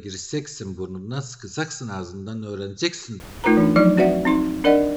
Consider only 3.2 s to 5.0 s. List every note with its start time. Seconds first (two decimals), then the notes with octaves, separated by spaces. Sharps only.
3.44 A3 D#4 F4 A#4 B4 A#5
3.57 E3 D4
3.76 F3 F#3 D#4 D5
3.97 C4 F#4 B4 D5 E5 F#5
4.25 C4 D#4 C6
4.64 D4 A#4 D5 D#5 F#5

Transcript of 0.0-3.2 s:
gireceksin burnundan sıkacaksın ağzından öğreneceksin